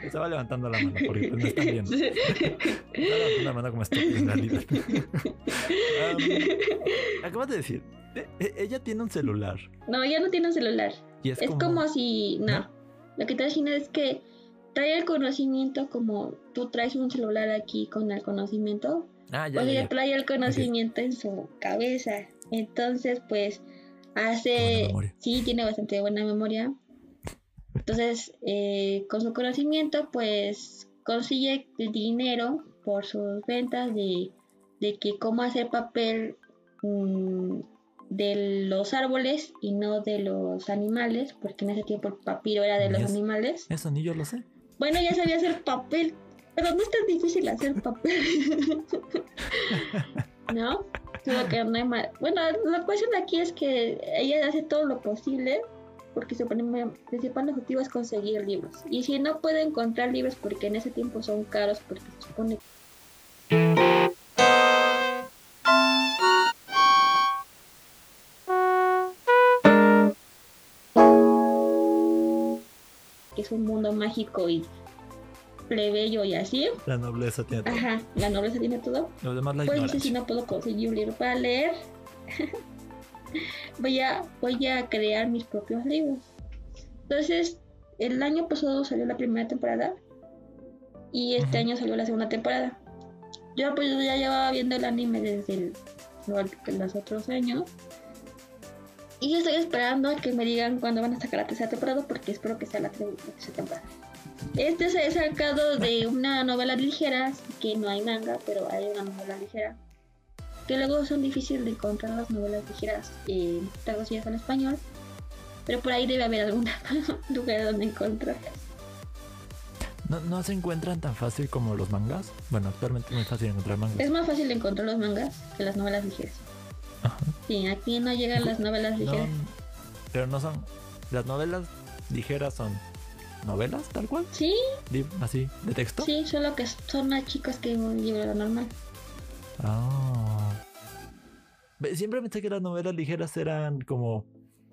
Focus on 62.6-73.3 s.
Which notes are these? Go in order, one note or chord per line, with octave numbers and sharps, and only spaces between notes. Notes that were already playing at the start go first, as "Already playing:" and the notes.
E3 A4
F3 G4 A#4
A#3 B3 A4 C5 D#5
C4 E5 A5 C6 F6
F#4 A#5 F6 F#6
G5 C#6
F#4
B4
G#3 D4 A#4
A#3 E4 G#4 C#5 G#5